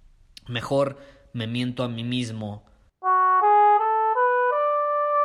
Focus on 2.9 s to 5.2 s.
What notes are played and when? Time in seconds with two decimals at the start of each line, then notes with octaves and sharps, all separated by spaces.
3.05 F#4
3.42 G#4
3.79 A4
4.16 B4
4.52 D5